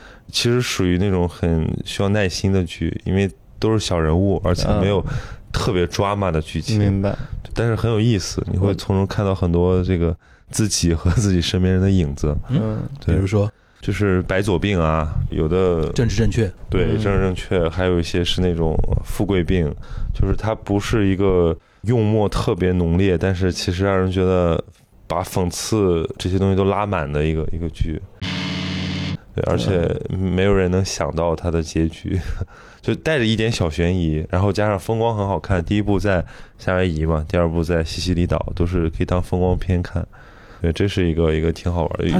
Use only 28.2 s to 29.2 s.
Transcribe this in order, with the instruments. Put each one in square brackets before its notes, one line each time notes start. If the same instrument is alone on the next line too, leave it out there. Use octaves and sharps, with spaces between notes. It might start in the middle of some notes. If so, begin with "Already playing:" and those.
[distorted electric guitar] F#2 D3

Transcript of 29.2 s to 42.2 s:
对，而且没有人能想到它的结局，就带着一点小悬疑，然后加上风光很好看。第一部在夏威夷嘛，第二部在西西里岛，都是可以当风光片看。对，这是一个一个挺好玩的一个。